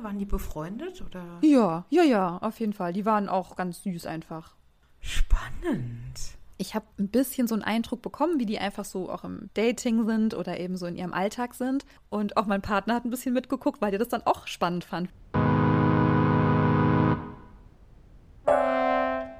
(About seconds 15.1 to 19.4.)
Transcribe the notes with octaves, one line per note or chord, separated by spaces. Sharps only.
D#2 G#2 B2
C4 C#5 D5 E5 F#5 G#5